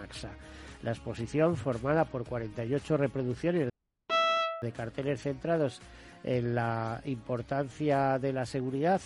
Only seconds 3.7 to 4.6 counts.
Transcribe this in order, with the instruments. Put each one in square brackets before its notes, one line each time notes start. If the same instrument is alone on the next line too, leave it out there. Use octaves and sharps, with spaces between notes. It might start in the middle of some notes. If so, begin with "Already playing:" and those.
[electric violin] E5